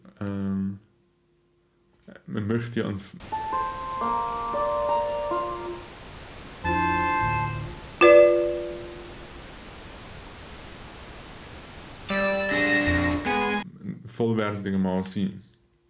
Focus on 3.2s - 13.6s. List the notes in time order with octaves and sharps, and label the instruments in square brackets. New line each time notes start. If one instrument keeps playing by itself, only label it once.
[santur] A5
C5
A#3
D5
A#5
F4
[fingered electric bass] F2 [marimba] D4 E4 F4 [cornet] C5 [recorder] A5
[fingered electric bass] A1 D2
[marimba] F4 B4 D5
[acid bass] G3 [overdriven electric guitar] D5 [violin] E6
[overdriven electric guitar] D4 G#4 [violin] A#6 E7
[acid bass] F2
[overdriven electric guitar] G#3 G#4 [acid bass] B3 [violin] G#5